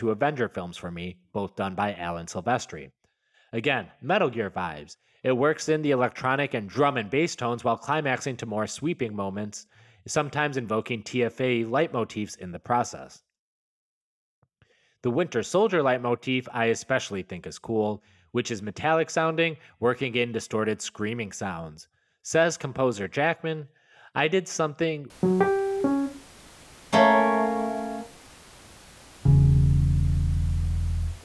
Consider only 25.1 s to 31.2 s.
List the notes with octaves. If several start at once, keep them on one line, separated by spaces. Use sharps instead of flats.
F#3
G4
C#4
A3 A#3 C#4
E1 C#3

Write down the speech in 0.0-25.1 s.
two Avenger films for me, both done by Alan Silvestri. Again, Metal Gear vibes. It works in the electronic and drum and bass tones while climaxing to more sweeping moments, sometimes invoking TFA leitmotifs in the process. The Winter Soldier leitmotif I especially think is cool, which is metallic sounding, working in distorted screaming sounds. Says composer Jackman, I did something